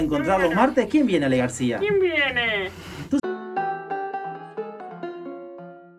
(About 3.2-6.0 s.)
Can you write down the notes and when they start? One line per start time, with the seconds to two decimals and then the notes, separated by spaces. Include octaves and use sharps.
3.23 A3 F#4
3.56 E3 G4
3.90 D4 G4
4.13 G4
4.24 E3
4.35 G#4
4.57 G#3 A4
4.80 F#4
4.91 F3
5.03 F4
5.25 C#4
5.58 F3